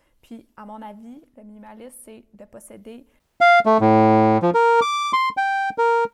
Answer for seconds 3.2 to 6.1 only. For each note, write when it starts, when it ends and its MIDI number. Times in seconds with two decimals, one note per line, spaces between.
3.41 3.59 77
3.66 3.78 57
3.81 4.38 45
4.42 4.50 53
4.54 4.80 70
4.81 5.12 86
5.13 5.29 84
5.37 5.70 79
5.78 6.04 70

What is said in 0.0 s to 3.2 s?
Puis, à mon avis, le minimalisme, c'est de posséder